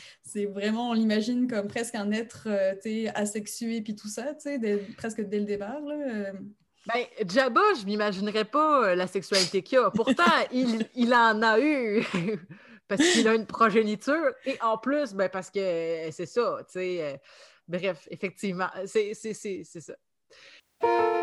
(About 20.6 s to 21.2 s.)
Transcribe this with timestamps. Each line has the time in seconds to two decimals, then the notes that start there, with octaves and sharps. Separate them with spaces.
20.83 F4 A#4
20.99 A4